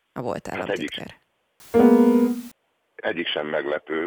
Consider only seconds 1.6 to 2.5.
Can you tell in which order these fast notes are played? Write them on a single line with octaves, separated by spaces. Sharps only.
A#3 G#3 B3